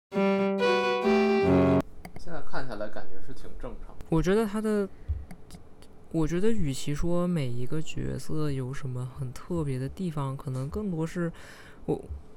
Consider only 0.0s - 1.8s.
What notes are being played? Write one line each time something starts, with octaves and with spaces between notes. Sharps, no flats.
G3
F#4 B4
A3 G4
F#2 C#3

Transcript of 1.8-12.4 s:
现在看下来感觉是挺正常的。我觉得他的，我觉得与其说每一个角色有什么很特别的地方，可能更多是我，